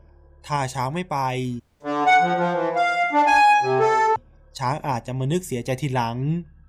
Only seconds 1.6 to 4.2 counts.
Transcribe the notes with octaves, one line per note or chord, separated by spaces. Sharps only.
D3
F#5
F3
F3
E3
F5
D4
G#5
C3
A4